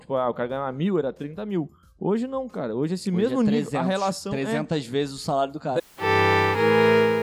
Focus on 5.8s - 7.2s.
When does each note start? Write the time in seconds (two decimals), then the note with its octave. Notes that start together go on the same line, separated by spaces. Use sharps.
6.01 G2 E3 G4 A4
6.57 A2 E3 G#4 A#4